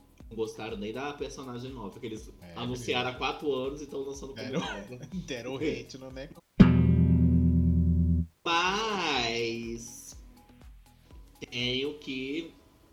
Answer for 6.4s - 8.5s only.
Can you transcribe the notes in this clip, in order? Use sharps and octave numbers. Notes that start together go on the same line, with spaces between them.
E2 B2 F3 G3